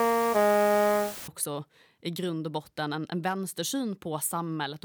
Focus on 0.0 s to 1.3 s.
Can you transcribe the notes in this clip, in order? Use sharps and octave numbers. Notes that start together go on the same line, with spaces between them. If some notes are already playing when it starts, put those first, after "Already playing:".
Already playing: A#3
G#3